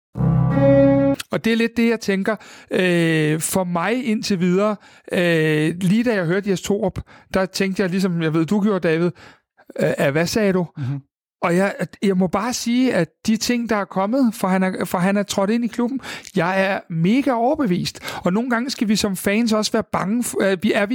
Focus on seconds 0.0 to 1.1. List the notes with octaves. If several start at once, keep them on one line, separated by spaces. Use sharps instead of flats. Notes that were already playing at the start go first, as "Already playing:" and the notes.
C2 E3
C#4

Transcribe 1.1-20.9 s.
Og det er lidt det, jeg tænker. Øh, for mig indtil videre, øh, lige da jeg hørte Jes Torup, der tænkte jeg, ligesom jeg ved, du gjorde, David, øh, hvad sagde du? Mm-hmm. Og jeg, jeg må bare sige, at de ting, der er kommet, for han er, for han er trådt ind i klubben, jeg er mega overbevist. Og nogle gange skal vi som fans også være bange, for, øh, vi er vi